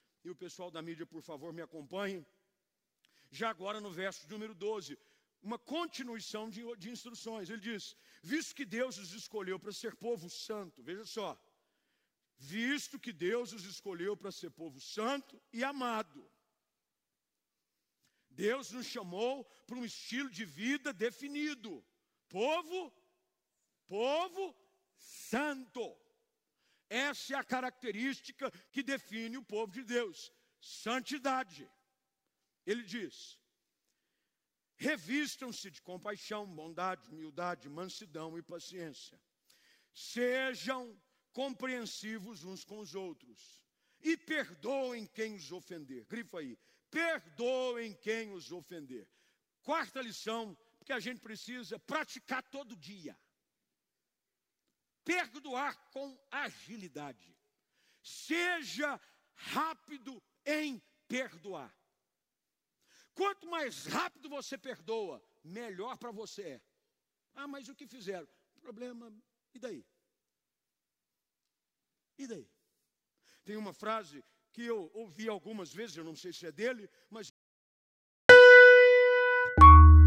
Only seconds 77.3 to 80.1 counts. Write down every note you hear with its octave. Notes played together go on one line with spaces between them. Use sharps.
B4 F#6 B6
D#2 C#6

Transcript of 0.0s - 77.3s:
e o pessoal da mídia, por favor, me acompanhe. Já agora no verso número 12, uma continuação de, de instruções. Ele diz: Visto que Deus os escolheu para ser povo santo, veja só, visto que Deus os escolheu para ser povo santo e amado. Deus nos chamou para um estilo de vida definido. Povo, povo santo. Essa é a característica que define o povo de Deus: santidade. Ele diz: revistam-se de compaixão, bondade, humildade, mansidão e paciência. Sejam compreensivos uns com os outros e perdoem quem os ofender. Grifa aí: perdoem quem os ofender. Quarta lição, porque a gente precisa praticar todo dia. Perdoar com agilidade. Seja rápido em perdoar. Quanto mais rápido você perdoa, melhor para você é. Ah, mas o que fizeram? Problema, e daí? E daí? Tem uma frase que eu ouvi algumas vezes, eu não sei se é dele, mas